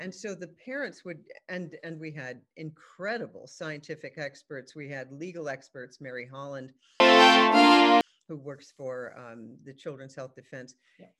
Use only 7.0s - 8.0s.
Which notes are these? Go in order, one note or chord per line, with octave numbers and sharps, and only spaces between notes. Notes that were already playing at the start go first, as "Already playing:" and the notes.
Already playing: A3 C4 F4 A4
G5
A#3 D4 F4 F5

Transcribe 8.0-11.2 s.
who works for um, the Children's Health Defense. Yeah.